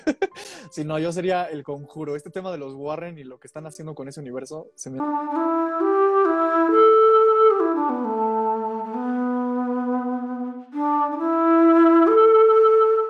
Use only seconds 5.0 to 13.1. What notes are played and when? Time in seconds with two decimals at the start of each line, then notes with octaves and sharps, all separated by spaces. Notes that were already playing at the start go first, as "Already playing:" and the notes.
Already playing: D4
5.30 D4
5.36 E4
5.81 G4
6.25 E4
6.71 A4
7.51 G4
7.60 E4
7.75 D4
7.89 B3
8.05 A3
8.84 A3
8.94 B3
10.73 D4
11.11 D4
11.18 E4
12.07 A4